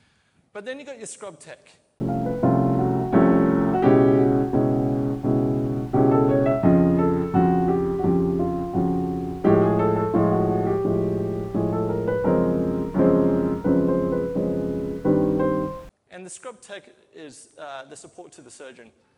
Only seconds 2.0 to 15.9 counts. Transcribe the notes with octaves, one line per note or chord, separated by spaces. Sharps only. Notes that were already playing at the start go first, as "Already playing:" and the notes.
Already playing: C2 C3 F3 A3 C#4
F5
B4
C2 C3 F3 A3 C#4 F4
F#4
C2 C3 F3 A3 C#4
F#4
C#2 B2 G#3 C#4 E4 G4
F#4
C#2 B2 G#3 C#4 E4
C#2 B2 G#3 C#4 E4
C#2 B2 G#3 C#4 E4 G4
A4
C#5
E5
F2 C#3 F3 D#5
A4
F2 C#3 F3 F#4
G4
F#4
F2 C#3 F3 G4
F4
F2 C#3 F3 F#4
A2 F3 G#3 G4
G#4
A4
A4
A2 F3 G#3 F4
F#4
F#4
G4
A2 F3 G#3
A2 F3 G#3 G#4
A4
A#4
B4
F#2 C#3 F3 G#3 C4 A#4
F#2 C#3 F3 G#3 C4
F#2 C#3 F3 G#3 C4 B4
C5
B4
F#2 C#3 F3 G#3 C4
G2 D#3 G3 C4 B4
C5